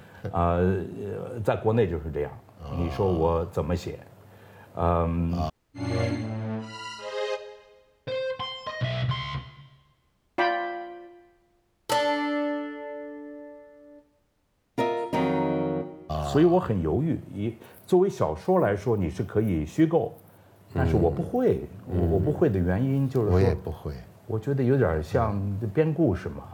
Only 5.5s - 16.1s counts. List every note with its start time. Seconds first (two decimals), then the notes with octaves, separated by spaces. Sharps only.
5.73 F#2 A#2 C#4 D4 C7
6.12 A2
6.56 B5 F6
6.97 G#4 C5 D#5
8.08 C5
8.40 C6
8.67 D#5
8.81 B1 E5
9.09 C#2 C6
10.38 F4 D5 G5 B5
11.89 D4 A4
14.78 F4 A#4 D#5 E5
15.13 F2 D#3 F#3 D#4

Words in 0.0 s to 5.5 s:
啊，在国内就是这样。你说我怎么写？嗯，